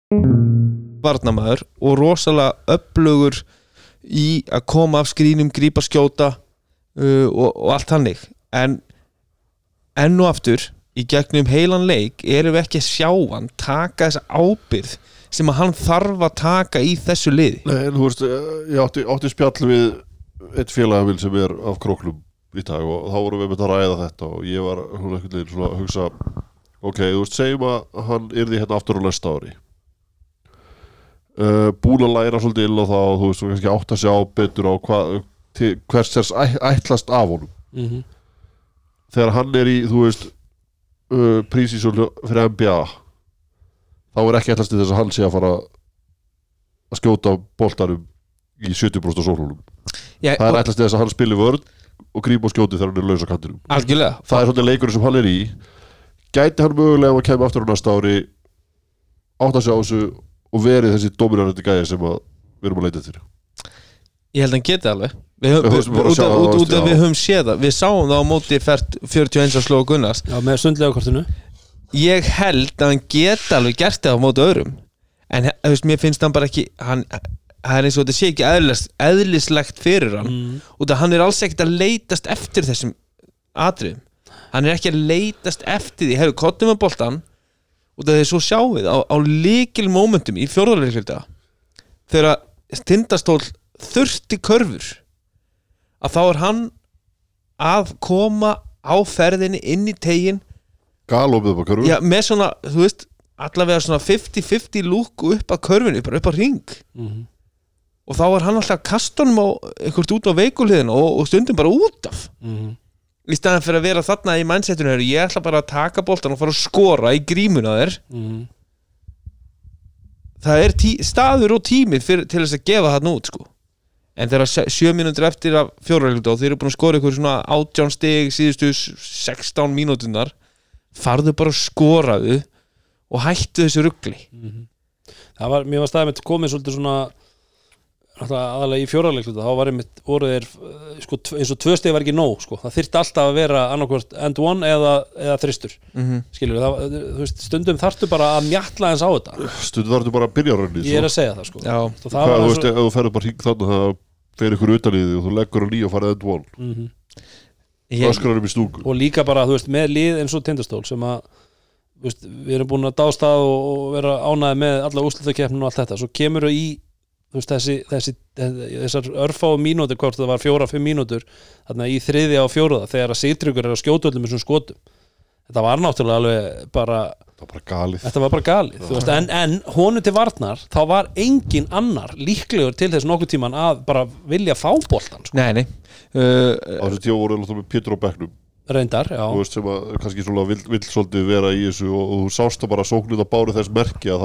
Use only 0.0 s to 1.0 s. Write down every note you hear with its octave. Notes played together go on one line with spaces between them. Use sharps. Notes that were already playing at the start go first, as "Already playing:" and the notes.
G#3
F2
C3
A#2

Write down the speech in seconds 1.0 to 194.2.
varnamaður og rosalega upplugur í að koma af skrínum, grípa skjóta uh, og, og allt hannig en enn og aftur í gegnum heilan leik erum við ekki að sjá hann taka þessa ábyrð sem að hann þarf að taka í þessu liði. Nei, en þú veist, eh, ég átti, átti spjall við eitt félagavil sem er af króklum í dag og þá vorum við með að ræða þetta og ég var hún einhvern veginn svona að hugsa ok, þú veist, segjum að hann yrði hérna aftur á næsta ári. Uh, búin að læra svolítið illa þá, þú veist, og kannski átt að sjá betur á hvers þess ætlast af honum. Mm -hmm. þegar hann er í, þú veist uh, prísísól fyrir NBA þá er ekki ætlast til þess að hann sé að fara að skjóta boltanum í 70% af sólhólum Já, það er og- ætlast til þess að hann spili vörn og grípa og skjóti þegar hann er laus á kantinum. Algjörlega. Það er svona leikurinn sem hann er í. Gæti hann mögulega hann kemur aftur á næsta ári átt að sjá þessu og verið þessi dominarandi gæði sem að við erum að leita til Ég held að hann geti alveg Við höfum, séð það. Við sáum það á móti fært 41 að slóa Gunnars. Já, með sundlega kortinu Ég held að hann geti alveg gert það á móti öðrum. En veist, mér finnst hann bara ekki hann, Það er eins og þetta sé ekki eðlis, eðlislegt fyrir hann. Mm. Út af hann er alls ekkert að leitast eftir þessum atriðum. Hann er ekki að leitast eftir því. Hefur kottum með boltan Út af því svo sjáum við á, á líkil momentum Í fjórðarleikfylgda Þegar tindastól þurfti körfur að þá er hann að koma á ferðinni inn í tegin galopið upp á körfu já, með svona, þú veist allavega svona 50-50 lúk upp að körfinu, bara upp að ring Mm og þá er hann alltaf kastunum á einhvert út á veikulíðin og, og stundum bara út af. -hmm. í staðan fyrir að vera þarna í mindsetinu heyrðu, ég ætla bara að taka boltan og fara að skora í grímuna þér. Mm það er tí, staður og tími fyrir, til þess að gefa þarna út sko. En sjö- sjö mínútur eftir af fjórarleikta og þeir eru búin að skora ykkur svona átján stig síðustu s- 16 mínútunar farðu bara að skoraðu og hættu þessu ruggli það var, mér var staðið með komið svolítið svona aðalega í fjóraleikluta þá var einmitt, voru þeir uh, sko, eins og tvö stið var ekki nóg sko. það þyrfti alltaf að vera annarkvort end one eða, eða þristur. Mhm. skilur það, þú veist, stundum þarftu bara að mjatla eins á þetta. Stundu þarf þetta bara að byrja rönni ég er að segja það sko Fer ykkur utan í því og þú leggur á nýja og farið end one Mhm. ég, öskrar um í stúku. Og líka bara, þú veist, með lið eins og tindastól sem að þú veist, við erum búin að dásta og, og vera ánæði með alla úrslutakeppninu og allt þetta, svo kemur þau í þú veist, þessi, þessi, þessar örfáu mínútur, hvort það var fjóra, fimm mínútur þarna í þriðja og fjóraða þegar að sýtryggur er að skjóta öllum þessum skotum. Þetta var náttúrulega alveg bara Það var bara galið. Þetta var bara galið, þú veist, en, en honum til varnar, þá var engin annar líklegur til þess nokkuð tíman að bara vilja fá boltan, sko, nei, nei. Uh, Á þessu tíu voru alltaf með Pétur á bekknum. Reyndar, já. Þú veist sem að kannski svona vill, vill svolítið vera í þessu og, og þú sást það bara sóknið að báru þess merki að